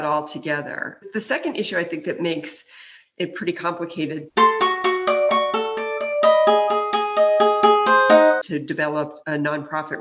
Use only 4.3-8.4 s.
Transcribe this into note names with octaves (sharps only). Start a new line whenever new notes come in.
A4 C6
F#4 C#6
F#4 C#6
D5 D6
F#4 C#6
A4
D5
D5
D#5 B5
G#4
G#4
G#4
D#5
G#4
G#4
C5
D#4 F#5